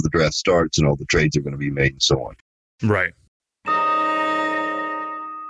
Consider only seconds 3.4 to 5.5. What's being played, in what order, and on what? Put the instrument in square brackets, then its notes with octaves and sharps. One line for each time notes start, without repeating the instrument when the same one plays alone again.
[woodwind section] C2 C#3 A#5 [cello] D#4 [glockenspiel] D#6 E7